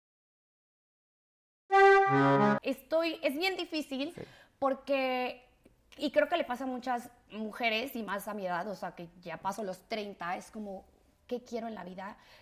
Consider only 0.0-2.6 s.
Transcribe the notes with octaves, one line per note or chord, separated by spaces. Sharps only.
G4
C#3
G#3